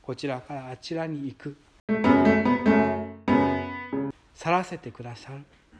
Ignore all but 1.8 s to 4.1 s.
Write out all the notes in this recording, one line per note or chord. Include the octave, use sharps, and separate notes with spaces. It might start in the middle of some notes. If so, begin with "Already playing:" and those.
A3
F#2 C#3 B3
A3
B3
F#2 C#3 A3
F#2 C#3 B3
C#3